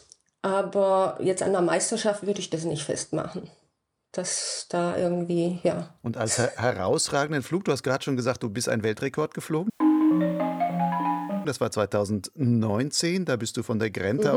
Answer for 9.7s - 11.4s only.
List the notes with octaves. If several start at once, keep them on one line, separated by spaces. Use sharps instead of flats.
C4 D#4
D#4
F3
D5
C4 D#5
F5
F3
G#5
B5
D4
G#5
G3